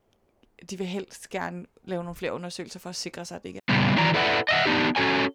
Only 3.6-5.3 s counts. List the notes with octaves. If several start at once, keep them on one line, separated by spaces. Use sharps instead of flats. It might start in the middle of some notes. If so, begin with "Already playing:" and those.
A#2 C#3 G3 B3
D#3 E3 F#3 E4 D5 A#5
E4 A4 B4 D5 E5 F#5
D#5 E5 F#5
B3 D4 D#4 G4
C#4 F#4 A4 C#5 G#5